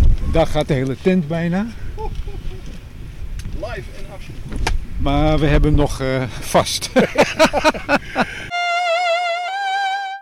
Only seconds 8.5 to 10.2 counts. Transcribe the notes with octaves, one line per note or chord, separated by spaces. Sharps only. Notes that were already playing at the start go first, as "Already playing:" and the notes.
Already playing: F5
G5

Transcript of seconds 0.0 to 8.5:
Daar gaat de hele tent bijna. Live en actie. Maar we hebben hem nog eh, vast.